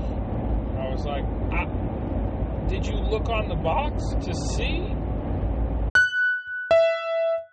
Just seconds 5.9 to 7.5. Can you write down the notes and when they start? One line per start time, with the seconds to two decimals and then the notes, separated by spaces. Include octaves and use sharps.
5.95 F#6
6.71 E5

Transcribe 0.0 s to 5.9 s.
I was like, I, did you look on the box to see?